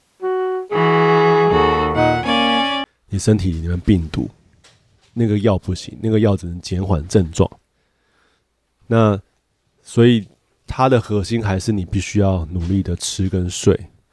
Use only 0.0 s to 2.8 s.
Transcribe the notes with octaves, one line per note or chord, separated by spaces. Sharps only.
F#4
E3 F#4 G#4
D#2 F#4 A4
A#2 D#4 F#5
A#3 C#4 D5 G#5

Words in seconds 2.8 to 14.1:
你身体里面的病毒。那个药不行，那个药只能减缓症状。那所以它的核心还是你必须要努力的吃跟睡，